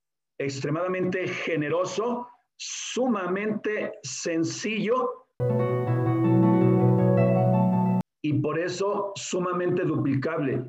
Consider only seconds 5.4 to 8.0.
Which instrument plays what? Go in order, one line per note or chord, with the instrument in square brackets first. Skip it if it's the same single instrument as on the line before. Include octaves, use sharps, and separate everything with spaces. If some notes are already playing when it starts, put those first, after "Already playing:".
Already playing: [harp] B2 B4 C#5
A3
F#4
B2
B2 E4
B2 F#4
F#3 A4
A3 F#4
F#4
B2 A4
B2 B4
B2 C#5
B2 E5
E5
F#3 F#5
A3 A5
B2 A5
E5